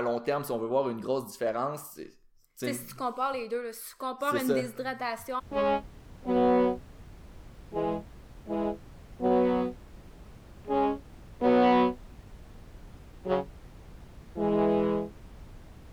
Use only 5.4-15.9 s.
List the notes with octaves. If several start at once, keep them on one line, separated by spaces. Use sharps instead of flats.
G#3 C#4
F#3 B3
E3 G#3
E3 G#3
F#3 B3
G#3 C#4
F#3 B3
C#3 F#3
E3 G#3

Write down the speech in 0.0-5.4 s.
long terme si on veut voir une grosse différence. C'est- Tu sais, si tu compares les deux, là, si tu compares une ça. déshydratation